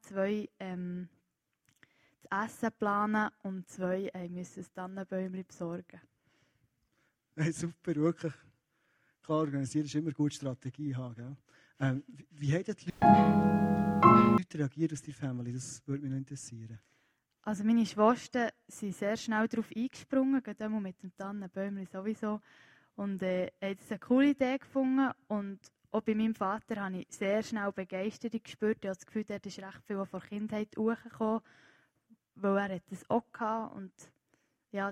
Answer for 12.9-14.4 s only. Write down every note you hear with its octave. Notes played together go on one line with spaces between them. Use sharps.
G2 E3 G#3 F5 G#5
A#2 F3 G#3 C6 E6